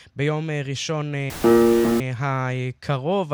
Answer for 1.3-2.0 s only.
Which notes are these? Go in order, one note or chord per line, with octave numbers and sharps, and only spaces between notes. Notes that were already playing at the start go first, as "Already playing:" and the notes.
A#2
A#2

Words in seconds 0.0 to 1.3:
ביום אה, ראשון